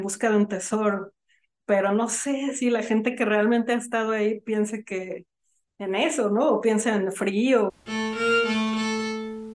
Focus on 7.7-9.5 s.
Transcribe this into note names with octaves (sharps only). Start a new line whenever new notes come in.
A3 A4
A#3 A#4
A3 A4
A4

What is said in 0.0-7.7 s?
busca de un tesoro. Pero no sé si la gente que realmente ha estado ahí piense que en eso, ¿no? O piensa en frío